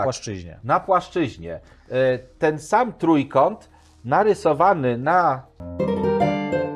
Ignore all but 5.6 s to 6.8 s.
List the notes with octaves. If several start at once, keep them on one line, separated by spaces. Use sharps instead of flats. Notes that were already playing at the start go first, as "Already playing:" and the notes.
Already playing: F2
G3 C5
A#4
A4
G4 A#4
D3 D5 F5
C5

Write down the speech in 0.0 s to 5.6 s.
płaszczyźnie. Na płaszczyźnie. E, Ten sam trójkąt narysowany na